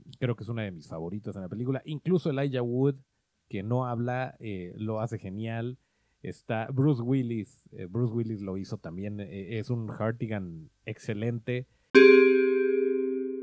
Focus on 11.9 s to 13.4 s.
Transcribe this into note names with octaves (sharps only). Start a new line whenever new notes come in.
C4 G4 G#4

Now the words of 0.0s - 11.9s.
creo que es una de mis favoritas en la película. Incluso Elijah Wood, que no habla, lo hace genial. Está Bruce Willis. Eh, Bruce Willis lo hizo también. Eh, es un Hartigan excelente.